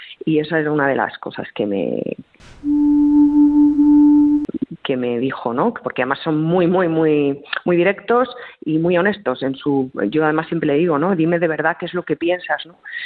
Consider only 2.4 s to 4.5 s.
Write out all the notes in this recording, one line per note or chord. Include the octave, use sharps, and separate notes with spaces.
D4
D4